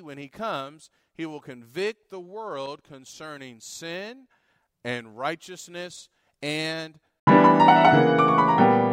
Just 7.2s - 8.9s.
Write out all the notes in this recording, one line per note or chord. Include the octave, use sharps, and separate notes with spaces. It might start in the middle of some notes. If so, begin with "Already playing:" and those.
E3 G3 B3 D4 B5
B5
A#5
F#5
E5
F#5
C#3 E3 A#3
D6
C#6
B5
A#5
A#2 G3 B3 G5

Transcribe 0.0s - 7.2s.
when he comes, he will convict the world concerning sin and righteousness and